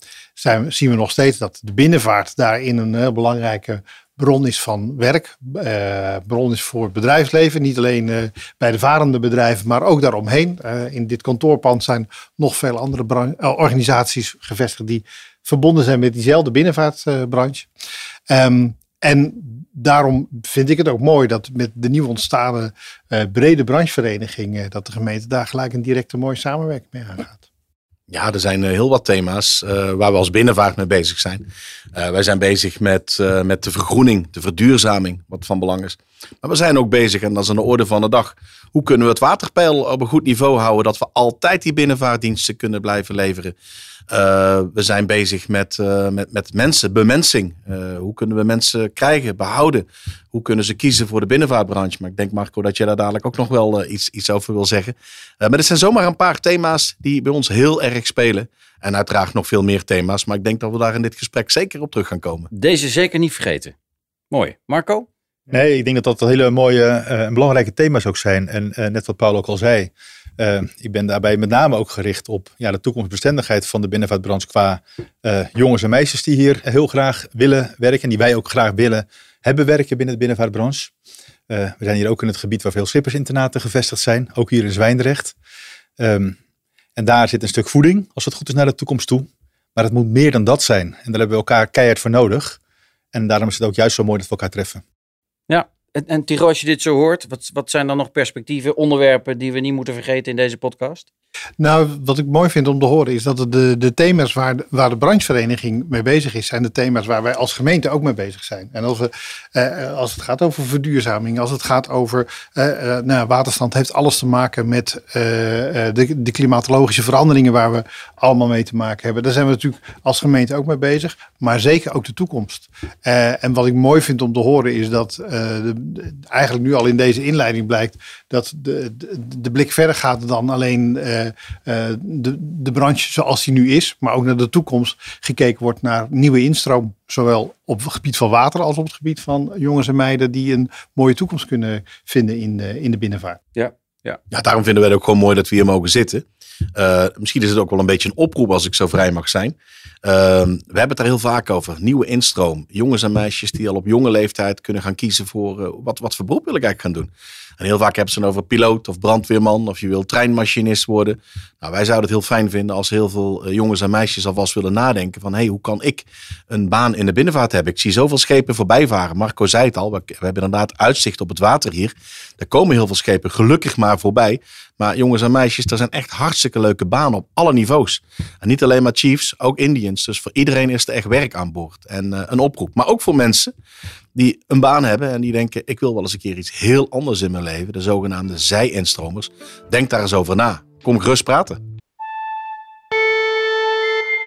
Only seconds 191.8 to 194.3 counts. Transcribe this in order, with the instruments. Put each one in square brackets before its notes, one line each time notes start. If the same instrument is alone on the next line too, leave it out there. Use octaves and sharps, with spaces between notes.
[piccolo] A5
[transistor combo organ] A4 [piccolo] C#7
[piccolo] A5
C7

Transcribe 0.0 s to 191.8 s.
zijn, zien we nog steeds dat de binnenvaart daarin een heel belangrijke bron is van werk, uh, bron is voor het bedrijfsleven. Niet alleen uh, bij de varende bedrijven, maar ook daaromheen. In dit kantoorpand zijn nog veel andere organisaties gevestigd die verbonden zijn met diezelfde binnenvaartbranche. Um, en daarom vind ik het ook mooi dat met de nieuw ontstaande brede branchevereniging, dat de gemeente daar gelijk een directe mooie samenwerking mee aangaat. Ja, er zijn heel wat thema's waar we als binnenvaart mee bezig zijn. Wij zijn bezig met, met de vergroening, de verduurzaming, wat van belang is. Maar we zijn ook bezig, en dat is aan de orde van de dag, hoe kunnen we het waterpeil op een goed niveau houden, dat we altijd die binnenvaartdiensten kunnen blijven leveren. Uh, we zijn bezig met, uh, met, met mensen, bemensing. Uh, hoe kunnen we mensen krijgen, behouden? Hoe kunnen ze kiezen voor de binnenvaartbranche? Maar ik denk Marco dat je daar dadelijk ook nog wel iets, iets over wil zeggen. maar er zijn zomaar een paar thema's die bij ons heel erg spelen. En uiteraard nog veel meer thema's. Maar ik denk dat we daar in dit gesprek zeker op terug gaan komen. Deze zeker niet vergeten. Mooi. Marco? Nee, ik denk dat dat hele mooie en belangrijke thema's ook zijn. En net wat Paul ook al zei. Uh, ik ben daarbij met name ook gericht op ja, de toekomstbestendigheid van de binnenvaartbranche qua uh, jongens en meisjes die hier heel graag willen werken en die wij ook graag willen hebben werken binnen de binnenvaartbranche. Uh, we zijn hier ook in het gebied waar veel schippersinternaten gevestigd zijn, ook hier in Zwijndrecht. Um, en daar zit een stuk voeding, als het goed is, naar de toekomst toe. Maar het moet meer dan dat zijn. En daar hebben we elkaar keihard voor nodig. En daarom is het ook juist zo mooi dat we elkaar treffen. Ja, en, en Tiro, als je dit zo hoort, wat, wat zijn dan nog perspectieven, onderwerpen die we niet moeten vergeten in deze podcast? Nou, wat ik mooi vind om te horen is dat de, de thema's waar, waar de branchevereniging mee bezig is, zijn de thema's waar wij als gemeente ook mee bezig zijn. En als, we, eh, als het gaat over verduurzaming, als het gaat over eh, eh, nou, waterstand, heeft alles te maken met eh, de, de klimatologische veranderingen waar we allemaal mee te maken hebben. Daar zijn we natuurlijk als gemeente ook mee bezig, maar zeker ook de toekomst. en wat ik mooi vind om te horen is dat de, eigenlijk nu al in deze inleiding blijkt dat de, de, de blik verder gaat dan alleen de, de branche zoals die nu is, maar ook naar de toekomst gekeken wordt naar nieuwe instroom. Zowel op het gebied van water als op het gebied van jongens en meiden die een mooie toekomst kunnen vinden in de, in de binnenvaart. Ja, ja. ja, daarom vinden wij het ook gewoon mooi dat we hier mogen zitten. Uh, misschien is het ook wel een beetje een oproep als ik zo vrij mag zijn. Uh, we hebben het daar heel vaak over. Nieuwe instroom. Jongens en meisjes die al op jonge leeftijd kunnen gaan kiezen voor uh, wat, wat voor beroep wil ik eigenlijk gaan doen. En heel vaak hebben ze het over piloot of brandweerman of je wil treinmachinist worden. Nou, wij zouden het heel fijn vinden als heel veel eh, jongens en meisjes alvast willen nadenken van hé, hey, hoe kan ik een baan in de binnenvaart hebben? Ik zie zoveel schepen voorbij varen. Marco zei het al, we, hebben inderdaad uitzicht op het water hier. Er komen heel veel schepen gelukkig maar voorbij. Maar jongens en meisjes, er zijn echt hartstikke leuke banen op alle niveaus. En niet alleen maar Chiefs, ook Indians. Dus voor iedereen is er echt werk aan boord. En uh, een oproep. Maar ook voor mensen die een baan hebben en die denken: ik wil wel eens een keer iets heel anders in mijn leven. De zogenaamde zij-instromers. Denk daar eens over na. Kom gerust praten.